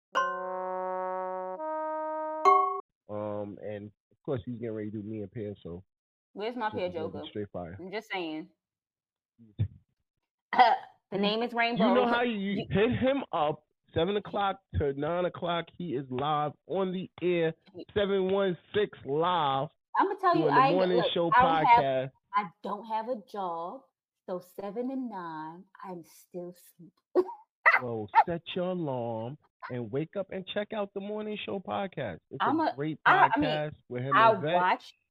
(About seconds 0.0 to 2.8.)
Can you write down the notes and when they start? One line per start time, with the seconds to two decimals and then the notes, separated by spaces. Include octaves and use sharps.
0.15 F#3 C5 C#5 C6
1.58 D#4
2.45 G4 F#5 C#6